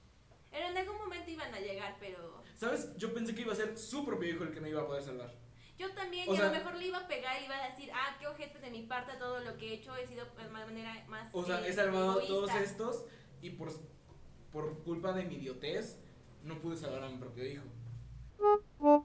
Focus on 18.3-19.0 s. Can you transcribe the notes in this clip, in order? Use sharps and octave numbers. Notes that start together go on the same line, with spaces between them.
G#4
D4